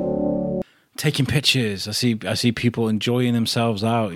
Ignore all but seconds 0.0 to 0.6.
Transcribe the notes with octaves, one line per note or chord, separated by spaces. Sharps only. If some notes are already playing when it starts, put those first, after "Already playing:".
Already playing: D2 D3 F#3 C4 D4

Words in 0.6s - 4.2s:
taking pictures. I see, I see people enjoying themselves out.